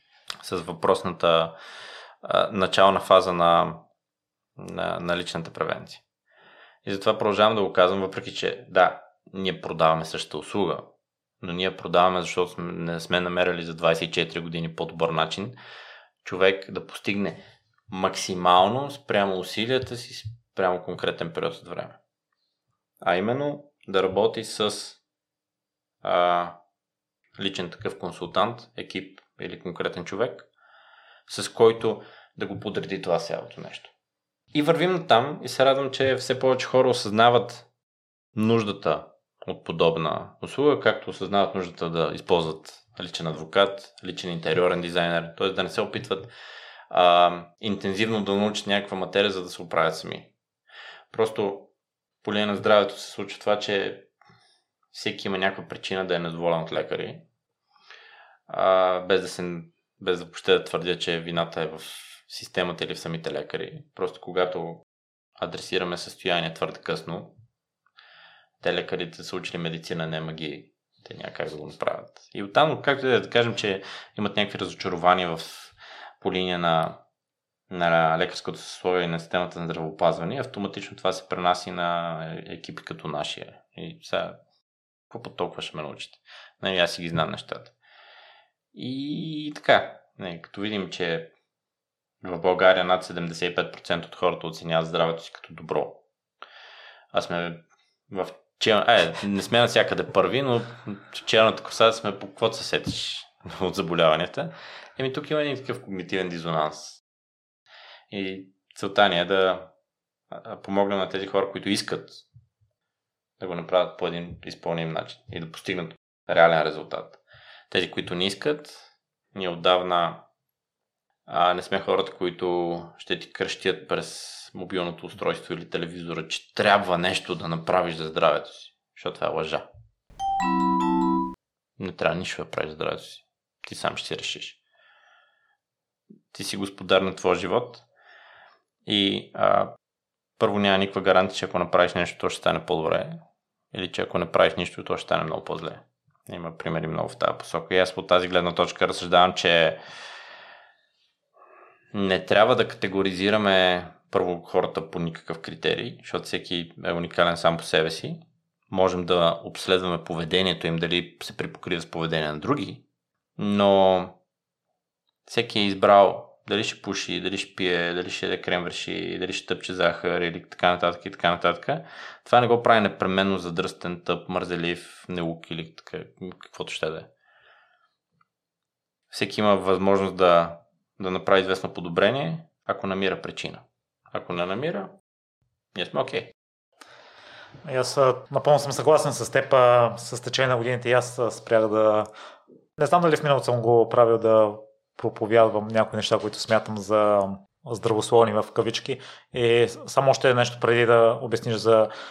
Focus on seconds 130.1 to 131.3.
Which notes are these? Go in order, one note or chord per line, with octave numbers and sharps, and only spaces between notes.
G5
F#3 C4 E4 B5
B5
F#3 C4 E4 A5
B5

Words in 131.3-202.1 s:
Не трябва нищо да правиш за здравето си. Ти сам ще си решиш. Ти си господар на твоя живот и а, първо няма никаква гаранция, че ако направиш нещо, то ще стане по-добре. Или че ако не нищо, то ще стане много по-зле. Има примери много в тази посока. И аз по тази гледна точка разсъждавам, че не трябва да категоризираме първо хората по никакъв критерий, защото всеки е уникален сам по себе си. Можем да обследваме поведението им, дали се припокрива с поведение на други, но всеки е избрал дали ще пуши, дали ще пие, дали ще яде крем върши, дали ще тъпче захар или така нататък и така нататък. Това не го прави непременно задръстен, тъп, мързелив, неук или така, каквото ще да е. Всеки има възможност да, да направи известно подобрение, ако намира причина. Ако не намира, ние сме окей. Okay. Аз напълно съм съгласен с теб. С течение на годините и аз спрях да... Не знам дали в миналото съм го правил да проповядвам някои неща, които смятам за здравословни в кавички. И само още нещо преди да обясниш за